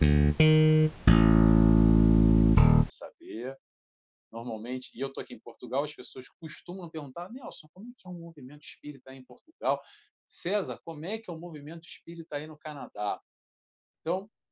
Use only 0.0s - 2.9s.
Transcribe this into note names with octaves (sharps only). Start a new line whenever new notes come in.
D2
D#3
A1
D#1